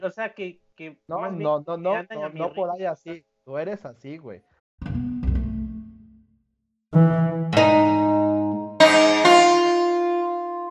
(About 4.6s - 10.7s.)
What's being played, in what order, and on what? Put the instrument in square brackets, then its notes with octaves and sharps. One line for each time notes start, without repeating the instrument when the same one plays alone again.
[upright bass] F1 C#3
B3
C2 G2
A3
[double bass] E3
[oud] G#2 D#4
[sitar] G#2 D#4
F4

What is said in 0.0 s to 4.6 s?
o sea, que, que No, más no, no, no, no, no por ahí así. Tú eres así, güey.